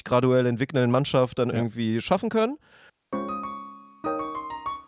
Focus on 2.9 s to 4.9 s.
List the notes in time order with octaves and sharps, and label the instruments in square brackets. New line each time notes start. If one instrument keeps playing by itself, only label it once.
[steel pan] G#3 C#4 F4 C5 [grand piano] C#6
[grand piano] D#6
C#6
[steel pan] D#4 A#4 C#5 G5 [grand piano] D#6
[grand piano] C#6
C6
A#5
C#6